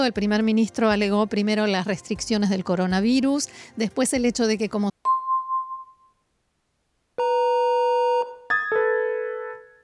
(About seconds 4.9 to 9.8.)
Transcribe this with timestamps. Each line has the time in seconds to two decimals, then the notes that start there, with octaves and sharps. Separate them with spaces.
5.05 C6
7.18 B4 A#5
8.50 D#6 G#6 A6
8.72 A4 B4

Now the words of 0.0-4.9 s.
El primer ministro alegó primero las restricciones del coronavirus, después el hecho de que como